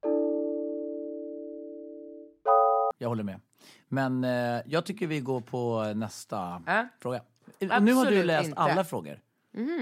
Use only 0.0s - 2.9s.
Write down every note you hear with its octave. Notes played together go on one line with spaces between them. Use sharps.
D4 E4 A4 D5
A4 C#5 F5 G5 B5 D#6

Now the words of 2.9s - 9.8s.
Jag håller med. Men eh, jag tycker vi går på nästa Ja. fråga. nu har du Absolut läst inte. Alla frågor.